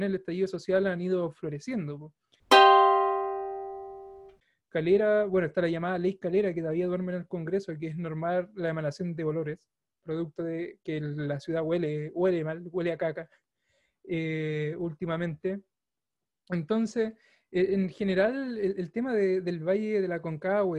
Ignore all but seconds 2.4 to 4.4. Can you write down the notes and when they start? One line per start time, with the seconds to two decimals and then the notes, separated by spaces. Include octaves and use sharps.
2.51 G4 D#5 F5 C6